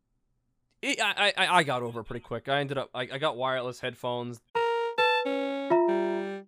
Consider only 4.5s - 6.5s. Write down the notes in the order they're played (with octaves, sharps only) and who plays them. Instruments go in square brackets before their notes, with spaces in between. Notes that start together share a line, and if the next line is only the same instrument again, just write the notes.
[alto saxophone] A#4 [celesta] A#5
[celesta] B4 [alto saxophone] A5
[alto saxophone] C#4
[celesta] F4 E5 A#5
[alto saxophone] G3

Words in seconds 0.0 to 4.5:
it, I, I I got over pretty quick. I ended up I, I got wireless headphones.